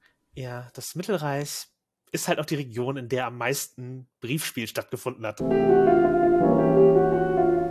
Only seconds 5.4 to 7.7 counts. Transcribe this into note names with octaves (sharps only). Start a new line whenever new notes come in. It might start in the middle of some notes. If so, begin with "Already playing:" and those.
Already playing: C3 E3 A3 C4
G4
F#4
F4
F4
F4
E3 G3 A#3 C#4
G4
G4
F#4
F#4
F4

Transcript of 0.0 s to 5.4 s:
Ja, das Mittelreich ist halt auch die Region, in der am meisten Briefspiel stattgefunden hat.